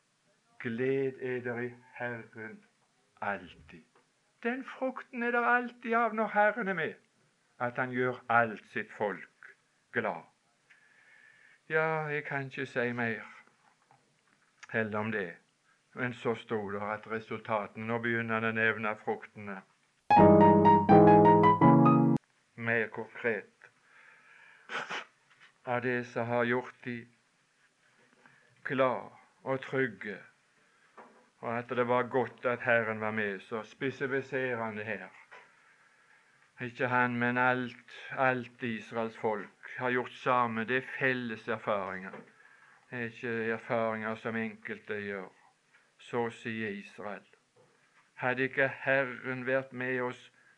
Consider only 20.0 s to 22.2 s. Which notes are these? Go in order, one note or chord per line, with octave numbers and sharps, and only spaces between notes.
G#5
G2 E3 G#3 D#4 A#5
A#5
A#5
G#2 E3 G#3 D#4 G5
G#5
A#5
B5
C#3 E3 A#3 C#4 B5
D#6